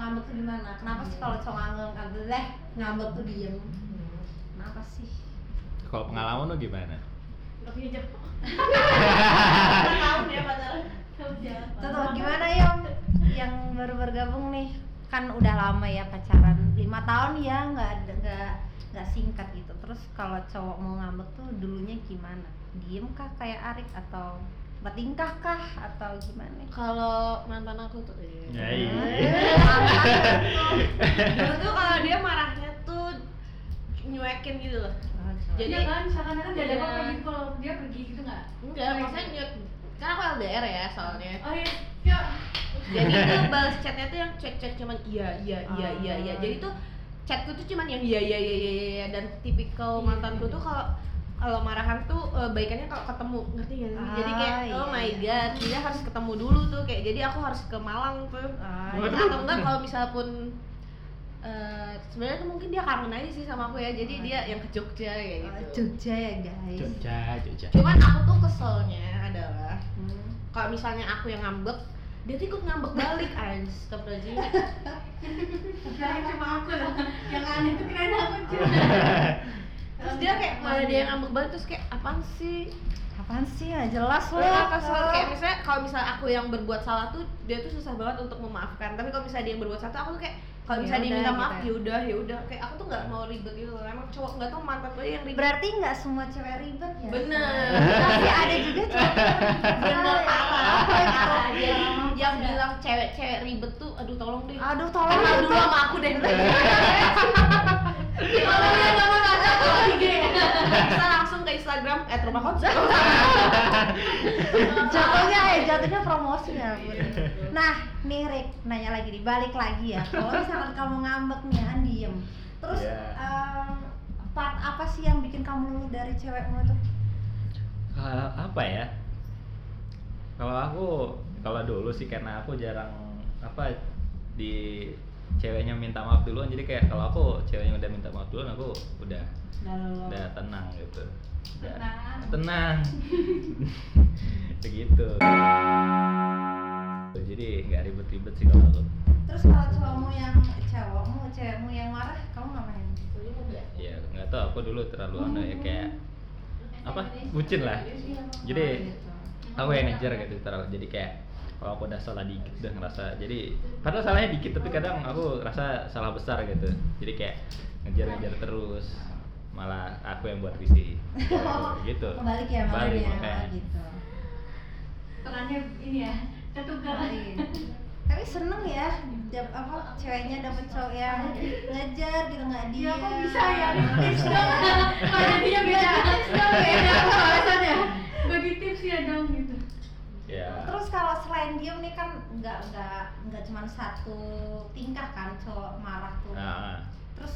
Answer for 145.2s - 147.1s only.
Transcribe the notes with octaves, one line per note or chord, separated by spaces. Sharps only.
F#2 C#7